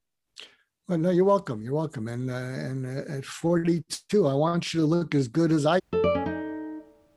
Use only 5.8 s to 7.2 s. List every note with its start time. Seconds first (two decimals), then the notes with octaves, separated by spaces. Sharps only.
5.93 A4
6.04 D5
6.15 C#4
6.26 D#4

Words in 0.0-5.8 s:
Well, no, you're welcome. You're welcome. And uh, and uh, at 42, I want you to look as good as I